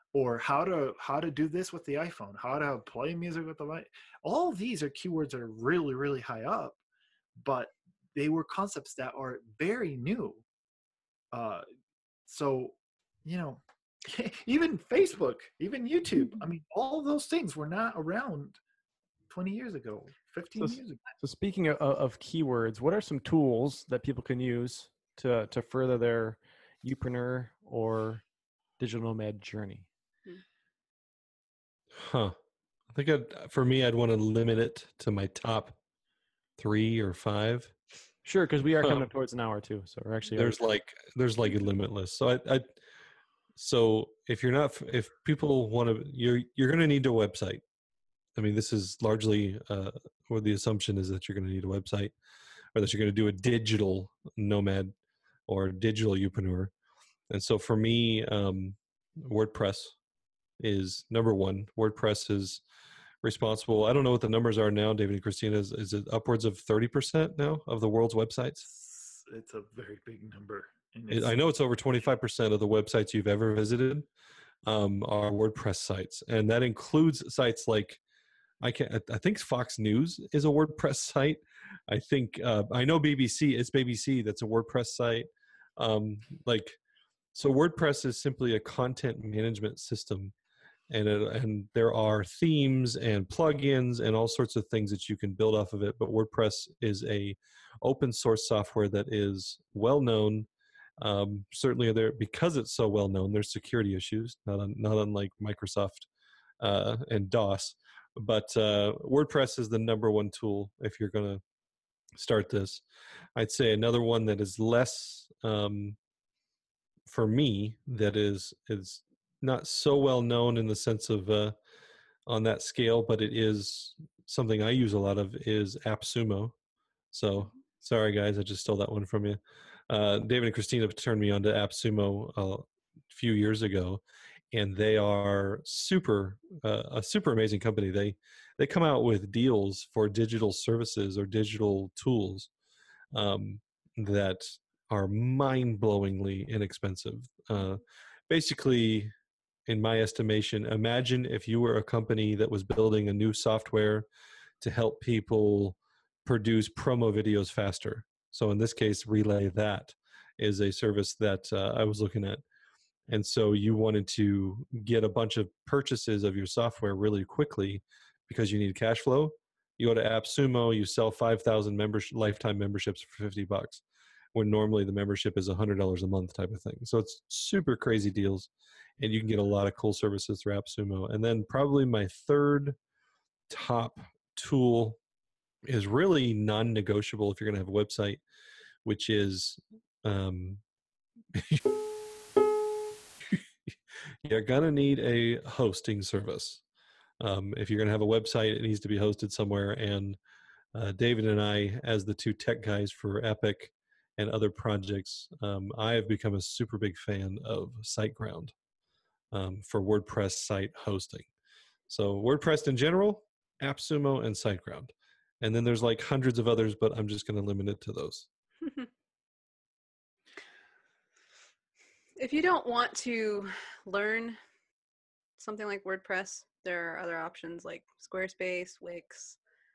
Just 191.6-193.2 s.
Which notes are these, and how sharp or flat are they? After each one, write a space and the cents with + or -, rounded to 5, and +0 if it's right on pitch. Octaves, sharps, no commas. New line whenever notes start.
G#4 +45
G#4 +35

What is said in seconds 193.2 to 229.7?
you're going to need a hosting service. Um, if you're going to have a website, it needs to be hosted somewhere. And uh, David and I, as the two tech guys for Epoch and other projects, um, I have become a super big fan of SiteGround um, for WordPress site hosting. So WordPress in general, AppSumo, and SiteGround. And then there's like hundreds of others, but I'm just going to limit it to those. if you don't want to learn something like WordPress, there are other options like Squarespace, Wix.